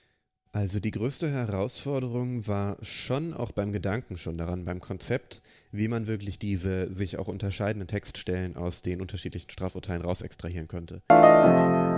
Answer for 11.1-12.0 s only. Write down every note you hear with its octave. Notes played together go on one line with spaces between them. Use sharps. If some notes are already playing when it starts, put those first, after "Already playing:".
Already playing: E3 A3 D4 F4 F5
D#5
C3 F3 A3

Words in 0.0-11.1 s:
Also die größte Herausforderung war schon auch beim Gedanken schon daran, beim Konzept, wie man wirklich diese sich auch unterscheidenden Textstellen aus den unterschiedlichen Strafurteilen rausextrahieren könnte.